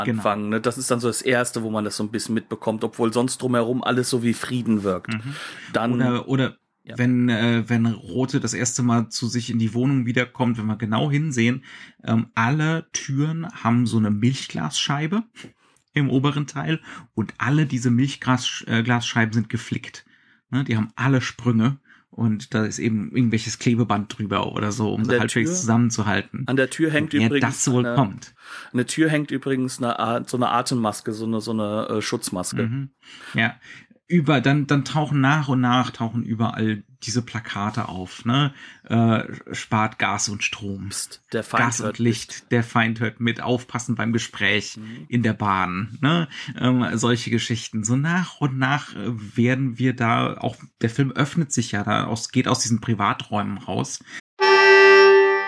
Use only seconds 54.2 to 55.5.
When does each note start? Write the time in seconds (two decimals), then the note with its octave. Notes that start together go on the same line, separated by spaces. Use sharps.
54.42 G4 A5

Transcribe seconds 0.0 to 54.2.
Anfang. Genau. Ne? Das ist dann so das Erste, wo man das so ein bisschen mitbekommt, obwohl sonst drumherum alles so wie Frieden wirkt. Mhm. Dann oder, oder ja. wenn äh, wenn Rote das erste Mal zu sich in die Wohnung wiederkommt, wenn wir genau hinsehen, ähm, alle Türen haben so eine Milchglasscheibe im oberen Teil und alle diese Milchglasscheiben äh, sind geflickt. Ne? Die haben alle Sprünge und da ist eben irgendwelches Klebeband drüber oder so, um sie halbwegs Tür, zusammenzuhalten. An der Tür hängt übrigens das wohl eine, kommt. An der Tür hängt übrigens eine so eine Atemmaske, so eine so eine äh, Schutzmaske. Mhm. Ja, über dann dann tauchen nach und nach tauchen überall diese Plakate auf, ne? Äh, spart Gas und Strom. Psst, der Feind Gas und Licht, mit. der Feind hört mit, aufpassen beim Gespräch mhm. in der Bahn, ne? Ähm, solche Geschichten. So nach und nach äh, werden wir da auch der Film öffnet sich ja da aus geht aus diesen Privaträumen raus